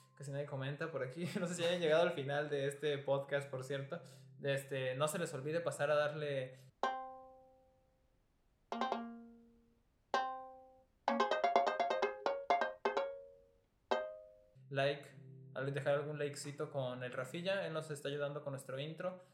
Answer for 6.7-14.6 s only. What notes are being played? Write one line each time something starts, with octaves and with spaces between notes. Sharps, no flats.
C4
A#3
C4
A#3
C4
A#3 C#4
G#4 C5
C5 D#5
C#5 F5
C#5 F5
C5 D#5
C#5 F5
C5 D#5
G#4 C5
A#4 C#5
C#5 F5
C5 D#5
G#4 C5
A#4 C#5
C5 D#5